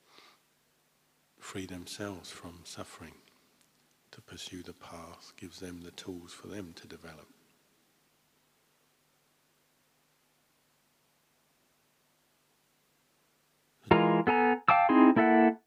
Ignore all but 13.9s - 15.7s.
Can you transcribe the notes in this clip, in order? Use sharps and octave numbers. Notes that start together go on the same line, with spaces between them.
E3 G#3 F4 A#4 A#5
B3 A4 G#5 A#5
F5 G5 A5 D6 E6
C4 D#4 E4 G#4 C6
A#3 E4 A4 E5 F#5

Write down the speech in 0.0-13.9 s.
free themselves from suffering, to pursue the path, gives them the tools for them to develop. So